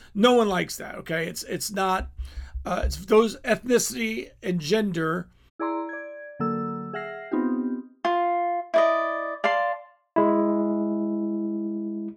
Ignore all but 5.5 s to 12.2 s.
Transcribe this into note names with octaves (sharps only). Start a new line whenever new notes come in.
E4 G#4 D5 A#5 C6
D5 G#6
D3 F#3 A#3 A4 E6
G#4 E5 F#5 F6 A#6 C7
B3 C4 D#4 F4 G4
F4
E4 D5 D#5
D5 F5 A5 C6
G#3 E4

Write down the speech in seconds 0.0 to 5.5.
No one likes that. Okay, it's it's not. Uh, it's those ethnicity and gender